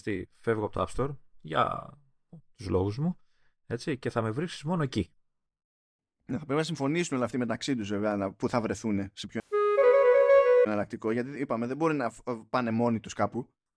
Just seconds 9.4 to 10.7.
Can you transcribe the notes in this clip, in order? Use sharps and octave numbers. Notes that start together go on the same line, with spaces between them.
G#4
C#5
B4
C#5
B4
C#5
C#5
B4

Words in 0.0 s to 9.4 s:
τι, φεύγω από το App Store για τους λόγους μου, έτσι, και θα με βρίσκεις μόνο εκεί. Ναι, θα πρέπει να συμφωνήσουν όλα αυτοί μεταξύ τους, βέβαια, που θα βρεθούν σε πιο